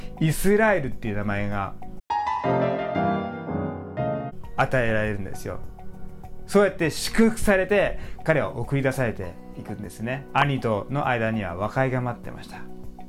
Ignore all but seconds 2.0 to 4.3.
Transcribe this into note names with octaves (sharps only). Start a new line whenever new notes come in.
G#5 A#5
A5 B5
C3 F3 A3 C#4 D#5 F5
D5 E5
D#5 F5
G2 E3 G3 A#3 F5 G5
F#2 D#3 G#3 B3 D4
C#2 C#3 E3 A3 D#5 F5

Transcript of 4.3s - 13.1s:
与えられるんですよ。そうやって祝福されて彼は送り出されていくんですね。兄との間には和解が待ってました。